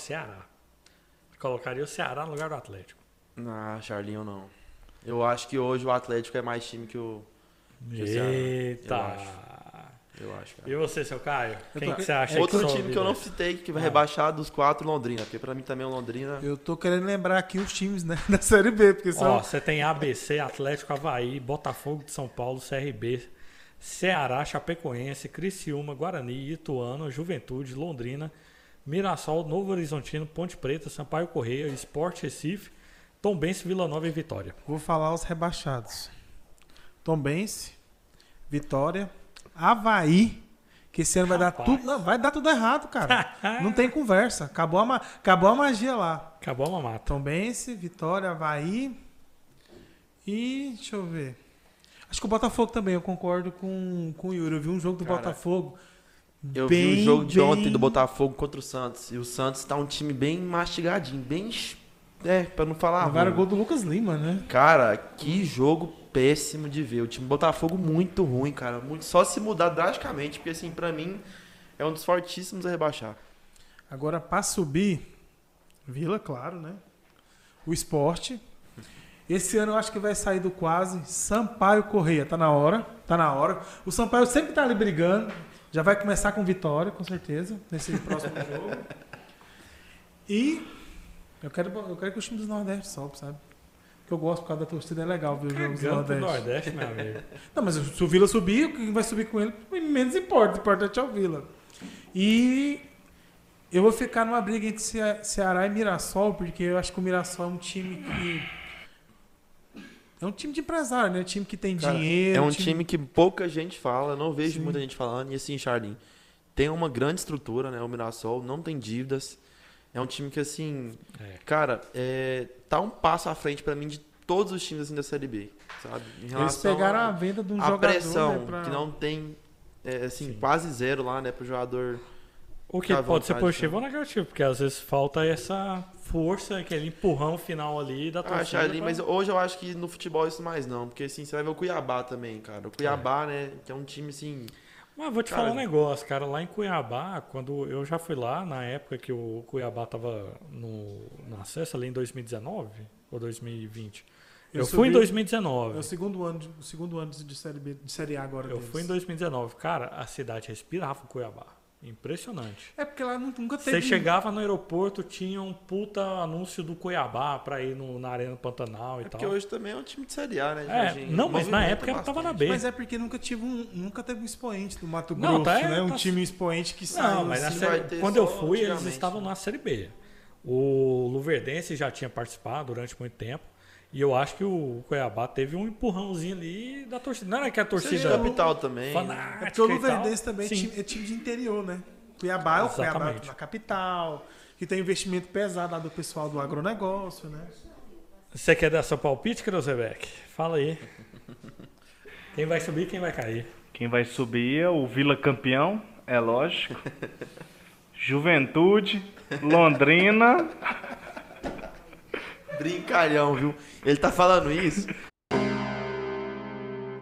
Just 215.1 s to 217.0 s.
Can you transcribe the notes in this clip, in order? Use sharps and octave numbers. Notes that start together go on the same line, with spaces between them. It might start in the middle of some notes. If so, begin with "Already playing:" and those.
C2 C3 G#3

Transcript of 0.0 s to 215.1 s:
Ceará. Colocaria o Ceará no lugar do Atlético. Ah, Charlinho não. Eu acho que hoje o Atlético é mais time que o. que. Eita! Eu acho. Eu acho, cara. E você, seu Caio? Quem tô- que você acha Outro que sobe, time que eu não né? citei, que vai Ah. rebaixar dos quatro, Londrina. Porque pra mim também o Londrina. Eu tô querendo lembrar aqui os times né, da Série B, porque são. Ó, você tem ABC, Atlético, Havaí, Botafogo de São Paulo, CRB, Ceará, Chapecoense, Criciúma, Guarani, Ituano, Juventude, Londrina, Mirassol, Novo Horizontino, Ponte Preta, Sampaio Correia, Sport Recife, Tombense, Vila Nova e Vitória. Vou falar os rebaixados. Tombense, Vitória, Havaí, que esse ano vai dar tudo. Não, vai dar tudo errado, cara. não tem conversa. Acabou a, ma- acabou a magia lá. Acabou a mamata. Tombense, Vitória, Havaí. E deixa eu ver. Acho que o Botafogo também, eu concordo com, com o Yuri. Eu vi um jogo do Cara, Botafogo. Eu vi bem, o jogo de bem- ontem do Botafogo contra o Santos. E o Santos tá um time bem mastigadinho, bem. É, pra não falar. Levaram ruim. gol do Lucas Lima, né? Cara, que jogo péssimo de ver. O time Botafogo muito ruim, cara. Muito, só se mudar drasticamente, porque assim, pra mim, é um dos fortíssimos a rebaixar. Agora, pra subir, Vila, claro, né? O esporte. Esse ano eu acho que vai sair do quase Sampaio Correia. Tá na hora, tá na hora. O Sampaio sempre tá ali brigando. Já vai começar com vitória, com certeza, nesse próximo jogo. E eu quero, eu quero que o time dos Nordeste sobe, sabe? Porque eu gosto por causa da torcida, é legal ver os jogos do Nordeste. Nordeste, meu amigo. Não, mas se o Vila subir, quem vai subir com ele, menos importa. O importante é o Vila. E eu vou ficar numa briga entre Ce- Ceará e Mirassol, porque eu acho que o Mirassol é um time que. É um time de empresário, né? Um time que tem Cara, dinheiro. é um time que pouca gente fala, não vejo Sim. muita gente falando. E assim, Charlin, tem uma grande estrutura, né? O Mirassol não tem dívidas. É um time que, assim, É. cara, é, tá um passo à frente pra mim de todos os times assim, da Série B, sabe? Em Eles pegaram a- a venda de um a jogador. pressão né, pra- que não tem, é, assim, Sim. quase zero lá, né, pro jogador. O que pode ser positivo ou negativo, porque às vezes falta essa força, aquele empurrão final ali da Ah, torcida. Charlin, pra- mas hoje eu acho que no futebol isso mais não, porque assim, você vai ver o Cuiabá também, cara. O Cuiabá, né, que é um time assim, Mas vou te Cara, falar um negócio, cara. Lá em Cuiabá, quando eu já fui lá, na época que o Cuiabá tava no, no acesso, ali em 2019 ou 2020. Eu, Eu fui em subi- 2019. É o segundo ano, de- o segundo ano de série B, de série A agora. Eu deles. fui em 2019. Cara, a cidade respirava o Cuiabá. Impressionante. É porque lá nu- nunca Você teve. chegava no aeroporto, tinha um puta anúncio do Cuiabá pra ir no- na Arena Pantanal e é tal. porque hoje também é um time de Série A, né, É, não, mas na época ela tava na bastante. B. Mas é porque nunca tive um, nunca teve um expoente do Mato Não, Grosso, tá- né? Um tá- time expoente que saiu. Não, mas na assim. série- vai ter quando eu fui, eles estavam né? na Série B. O Luverdense já tinha participado durante muito tempo. E eu acho que o Cuiabá teve um empurrãozinho ali da torcida. Não era que a Seria torcida capital também. fanática É porque o. Luverdense também é Sim. time, é time de interior, né? Cuiabá é o Cuiabá na capital, que tem investimento pesado lá do pessoal do agronegócio, né? Você quer dar seu palpite, Krausebeck? Fala aí. Quem vai subir e quem vai cair? Quem vai subir é o Vila Campeão, é lógico. Juventude, Londrina. Brincalhão, viu? Ele tá falando isso